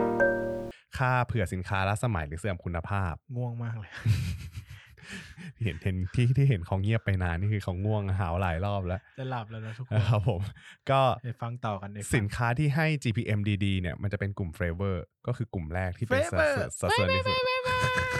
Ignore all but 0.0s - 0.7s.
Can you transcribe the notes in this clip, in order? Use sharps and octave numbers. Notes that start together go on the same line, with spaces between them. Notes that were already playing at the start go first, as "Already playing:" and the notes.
Already playing: A#2 G3 A#3 D#4
C#5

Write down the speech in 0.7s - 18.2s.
ค่าเผื่อสินค้าล้าสมัยหรือเสื่อมคุณภาพง่วงมากเลยเห็นเห็นที่ที่เห็นเขาเงียบไปนานนี่คือเขาง่วงหาวหลายรอบแล้ว จะหลับแล้วนะทุกคนนะครับผม ก็ไปฟังต่อกันในสินค้าที่ให้ GPM ดีๆเนี่ยมันจะเป็นกลุ่ม flavor ก็คือกลุ่มแรกที่เป็นสัดส่วนสัดส่วนที่สุด